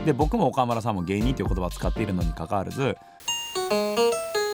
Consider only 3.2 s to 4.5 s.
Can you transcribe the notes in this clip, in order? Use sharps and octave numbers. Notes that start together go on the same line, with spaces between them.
A#5
F#4
G#3
A#3
E5
G#4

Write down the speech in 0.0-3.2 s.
で、僕も岡村さんも芸人っていう言葉を使っているのに関わらず、